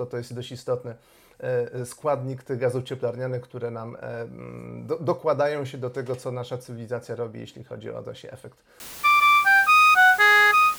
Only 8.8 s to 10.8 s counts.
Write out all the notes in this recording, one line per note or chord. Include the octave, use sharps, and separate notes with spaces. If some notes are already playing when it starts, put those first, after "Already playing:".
D6
D6
G5
D#6
F#5
G#4
D#6